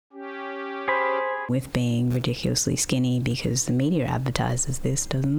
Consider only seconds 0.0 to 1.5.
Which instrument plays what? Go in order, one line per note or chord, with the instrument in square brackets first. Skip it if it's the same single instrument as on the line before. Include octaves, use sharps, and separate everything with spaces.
[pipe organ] C#4 G4
[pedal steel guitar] G#4 B5 [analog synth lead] C5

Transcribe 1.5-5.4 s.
with being ridiculously skinny because the media advertises this, doesn't